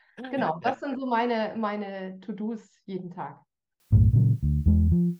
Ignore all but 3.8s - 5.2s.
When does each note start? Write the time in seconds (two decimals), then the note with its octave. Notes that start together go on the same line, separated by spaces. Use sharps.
3.92 B1 F#2 A2
4.13 A#2 C#3 F#3
4.43 D2
4.66 E2 G#3
4.92 F3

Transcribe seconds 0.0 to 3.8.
Genau, das sind so meine, meine To-Dos jeden Tag.